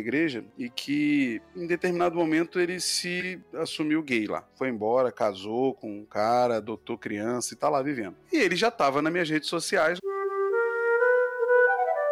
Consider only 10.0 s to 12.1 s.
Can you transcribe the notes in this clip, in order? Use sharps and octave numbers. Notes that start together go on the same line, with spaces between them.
G4
G4
A#4
B4
A#4
B4
G5
F#5
E5
D5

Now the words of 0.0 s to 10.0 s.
igreja e que, em determinado momento, ele se assumiu gay lá. Foi embora, casou com um cara, adotou criança e tá lá vivendo. E ele já tava nas minhas redes sociais